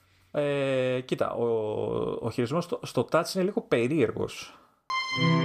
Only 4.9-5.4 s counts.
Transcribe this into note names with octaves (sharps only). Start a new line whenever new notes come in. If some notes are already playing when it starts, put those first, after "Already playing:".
Already playing: C6
C3 E3